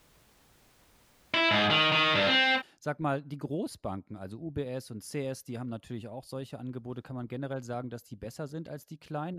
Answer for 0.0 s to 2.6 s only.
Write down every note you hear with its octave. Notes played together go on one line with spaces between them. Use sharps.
E4
G#2
D#3
D#3
G2
C4